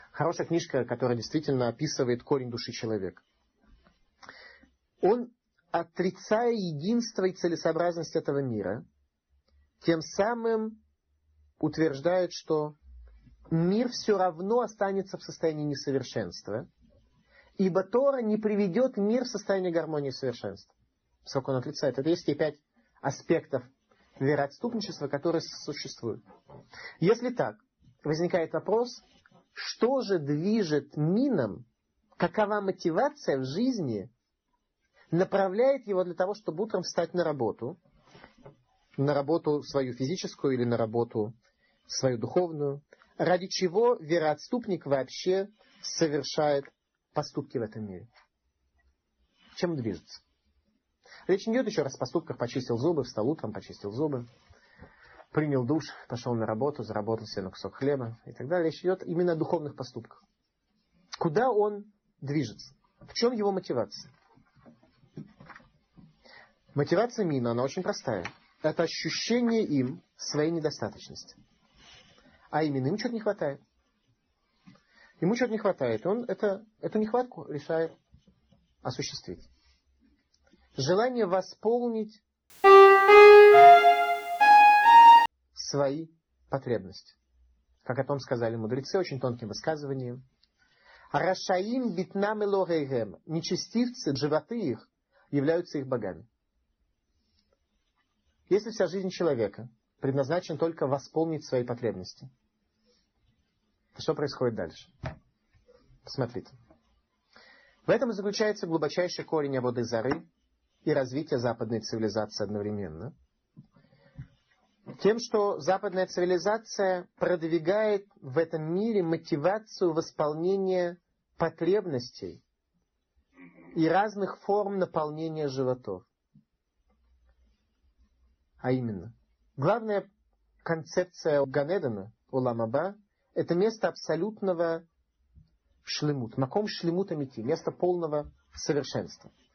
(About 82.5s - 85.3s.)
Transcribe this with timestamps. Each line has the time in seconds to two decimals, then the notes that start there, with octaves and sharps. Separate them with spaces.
82.64 G4
83.08 G#4
83.53 F5
84.41 G#5
84.85 A#5